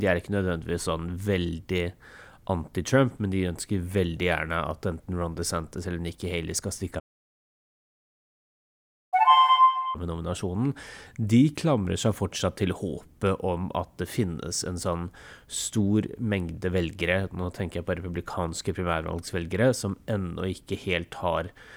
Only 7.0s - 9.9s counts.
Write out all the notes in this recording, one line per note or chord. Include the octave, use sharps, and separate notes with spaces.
F#5
A5
C6